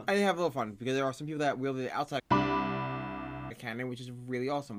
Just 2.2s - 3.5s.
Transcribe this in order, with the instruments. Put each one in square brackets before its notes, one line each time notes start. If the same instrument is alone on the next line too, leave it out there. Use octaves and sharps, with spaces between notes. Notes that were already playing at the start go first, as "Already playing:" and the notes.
[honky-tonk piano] C2 D4 B5 D6